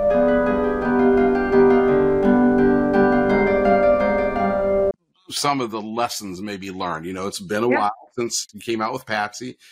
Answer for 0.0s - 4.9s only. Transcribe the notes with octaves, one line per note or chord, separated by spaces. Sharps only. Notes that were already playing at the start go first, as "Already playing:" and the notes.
Already playing: G#2 D5 F5
F3 B3 G#4
B4
G2 G#4
G4
D#3 B3 G4
F4
G2 F4
G4
D#3 B3 G4
F4
D3
G3 B3
D3 G4
G3 B3 G4
F4
G#2 C5
D5
G3 C4 F5
D5
G#2 C5
D5
G3 C4 F5